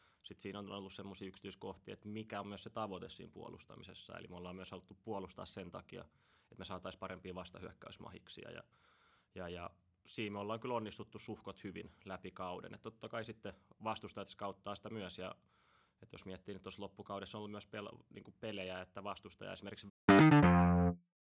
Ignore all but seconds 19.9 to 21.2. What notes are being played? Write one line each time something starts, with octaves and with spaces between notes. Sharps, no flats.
G2
D#3
D3
F2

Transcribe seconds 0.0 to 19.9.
sitten siinä on ollut semmoisia yksityiskohtia, että mikä on myös se tavoite siinä puolustamisessa. Eli me ollaan myös haluttu puolustaa sen takia, että me saataisiin parempia vastahyökkäysmahiksia ja, ja, ja siinä me ollaan kyllä onnistuttu suhkot hyvin läpi kauden. Et totta kai sitten vastustajat skauttaa sitä myös ja että jos miettii, niin tuossa loppukaudessa on ollut myös pel- niin pelejä, että vastustaja esimerkiksi